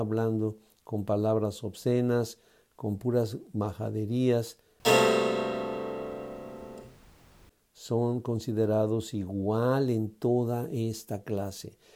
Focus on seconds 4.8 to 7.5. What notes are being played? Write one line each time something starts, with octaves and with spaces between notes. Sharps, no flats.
D2 G2 C3 G3 A3 A#3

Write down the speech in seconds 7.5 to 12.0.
son considerados igual en toda esta clase.